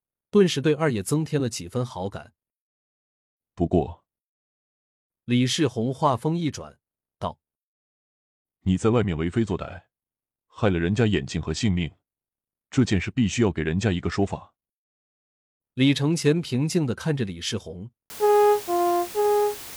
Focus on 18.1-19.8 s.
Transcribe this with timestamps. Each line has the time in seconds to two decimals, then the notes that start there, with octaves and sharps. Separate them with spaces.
18.21 G#4
18.68 F4
19.16 G#4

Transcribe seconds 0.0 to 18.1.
顿时对二爷增添了几分好感。不过，李世宏话锋一转，道：“你在外面为非作歹。”害了人家眼睛和性命，这件事必须要给人家一个说法。李承前平静的看着李世宏，